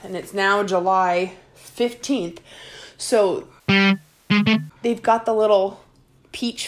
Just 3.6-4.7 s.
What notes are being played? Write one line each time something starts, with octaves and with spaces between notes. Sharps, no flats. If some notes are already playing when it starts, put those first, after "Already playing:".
G3
G#3
A3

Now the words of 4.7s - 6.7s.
they've got the little peach